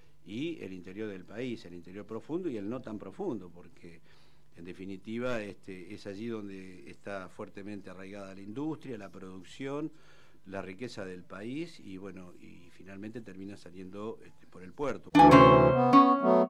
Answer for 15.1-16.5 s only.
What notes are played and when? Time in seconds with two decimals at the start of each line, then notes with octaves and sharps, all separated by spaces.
15.15 D2 E3 D4 G#5
15.31 C3 C#4 C5
15.74 B3
15.93 C#4
16.21 F#3 A3 B3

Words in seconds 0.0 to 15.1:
y el interior del país, el interior profundo y el no tan profundo, porque en definitiva este, es allí donde está fuertemente arraigada la industria, la producción, la riqueza del país y bueno, y finalmente termina saliendo este, por el puerto.